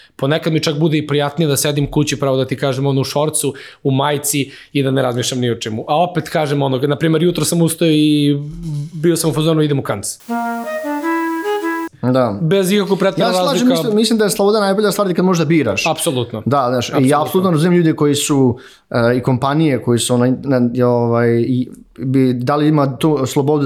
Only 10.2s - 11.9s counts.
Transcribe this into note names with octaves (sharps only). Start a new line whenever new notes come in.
A#3
D#5
D4
E4
G#4
E4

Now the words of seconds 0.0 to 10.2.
Ponekad mi čak bude i prijatnije da sedim kući, pravo da ti kažem ono u šorcu, u majici i da ne razmišljam ni o čemu. A opet kažem ono, na primjer jutro sam ustao i bio sam u fazonu idem u kanc.